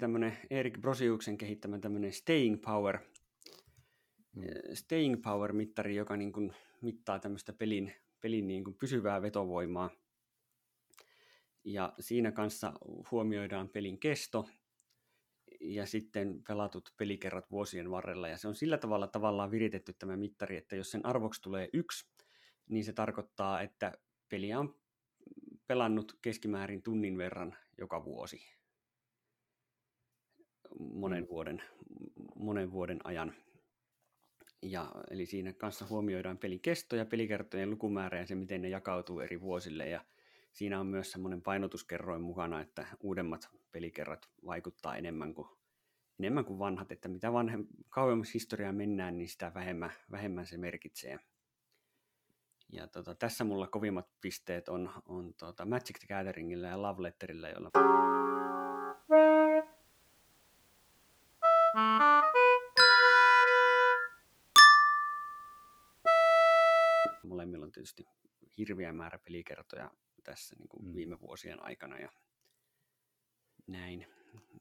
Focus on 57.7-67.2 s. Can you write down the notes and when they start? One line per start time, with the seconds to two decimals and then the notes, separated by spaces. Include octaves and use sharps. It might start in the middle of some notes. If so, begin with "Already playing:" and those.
57.74 F#3 C#4 G4 G#4
59.10 D#4
61.43 E5
61.76 A3
61.99 D4
62.22 D#5
62.34 B4
62.77 B4 F6 G#6 A6
63.44 B4
64.56 D6 A6
66.06 E5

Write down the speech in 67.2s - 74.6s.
molemmilla on tietysti hirviä määrä pelikertoja tässä niin kuin mm. viime vuosien aikana. Ja näin.